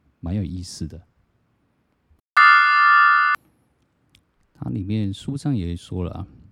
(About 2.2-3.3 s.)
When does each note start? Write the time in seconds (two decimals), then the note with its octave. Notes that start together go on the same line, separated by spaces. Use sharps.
2.37 D6 D#6 F6 F#6 A6 C7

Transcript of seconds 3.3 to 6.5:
它里面书上也说了啊，